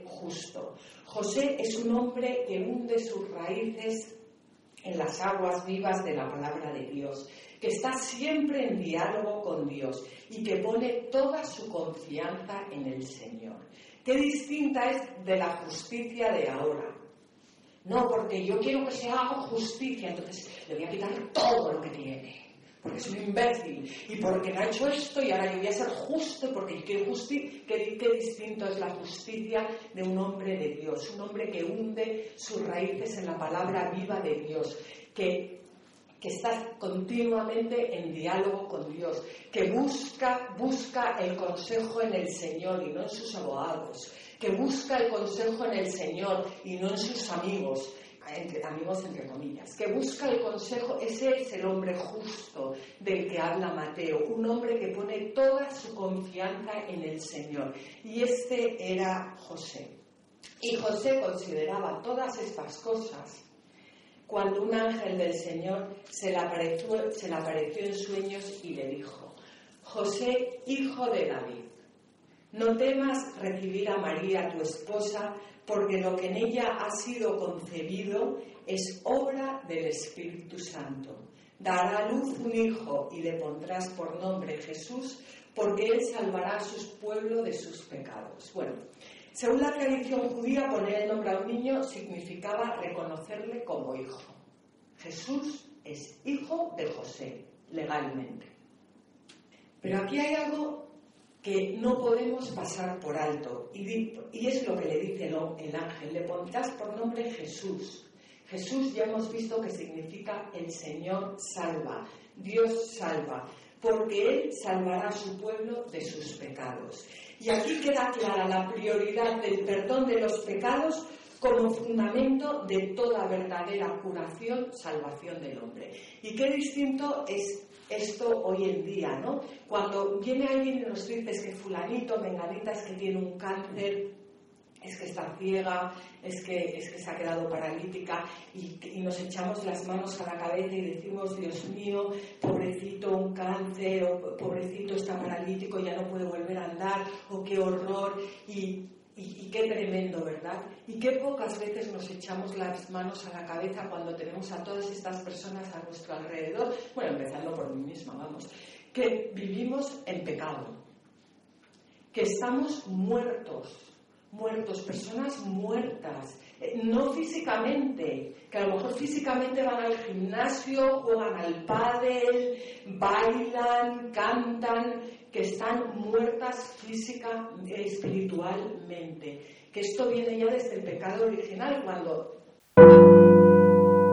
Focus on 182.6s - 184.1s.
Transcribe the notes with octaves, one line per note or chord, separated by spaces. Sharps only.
G2 F3 B4